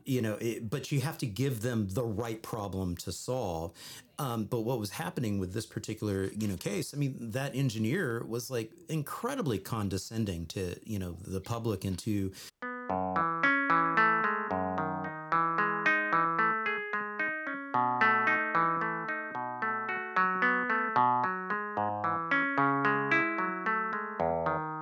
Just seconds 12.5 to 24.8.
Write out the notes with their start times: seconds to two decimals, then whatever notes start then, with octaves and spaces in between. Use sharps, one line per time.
12.62 B3
12.90 F#2
13.16 E3
13.43 C#4
13.70 E3
13.97 A3
14.24 G#3
14.51 F#2
14.78 D#3
15.04 D#4
15.32 E3
15.58 G#3
15.86 D#4
16.13 E3
16.39 A3
16.66 G#4
16.93 G#3
17.19 D#4
17.47 C#4
17.74 B2
18.01 A3
18.27 D#4
18.55 E3
18.81 A3
19.09 D#4
19.35 B2
19.62 A3
19.89 F#4
20.16 F#3
20.42 B3
20.70 A3
20.96 B2
21.24 F#3
21.50 G#3
21.77 G#2
22.04 E3
22.31 C#4
22.58 C#3
22.85 G#3
23.11 E4
23.38 F#3
23.66 A3
23.93 G#3
24.20 E2
24.46 D#3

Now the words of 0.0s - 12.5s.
you know it, but you have to give them the right problem to solve um, but what was happening with this particular you know case i mean that engineer was like incredibly condescending to you know the public and to